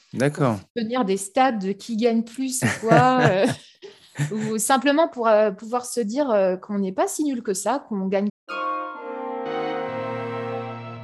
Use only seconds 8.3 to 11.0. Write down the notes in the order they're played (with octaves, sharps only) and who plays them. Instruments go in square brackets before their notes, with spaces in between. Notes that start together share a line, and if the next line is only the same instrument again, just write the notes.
[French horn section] D#4 F4 C5 [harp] C#6 D#6 F6
[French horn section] A#3 C4 [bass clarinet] D4
[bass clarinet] D#3 [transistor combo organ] D#4 F#4 F#5
[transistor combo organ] A#2 E5